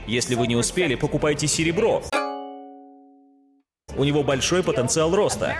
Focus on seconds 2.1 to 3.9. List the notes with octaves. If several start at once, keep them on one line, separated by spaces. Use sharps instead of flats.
C#4 G#4 D5 F#5